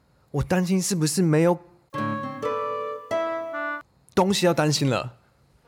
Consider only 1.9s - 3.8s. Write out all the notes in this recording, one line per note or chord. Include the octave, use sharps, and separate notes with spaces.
A2 D3 C#5
C4
A4 B4 D5
E4 E5
D4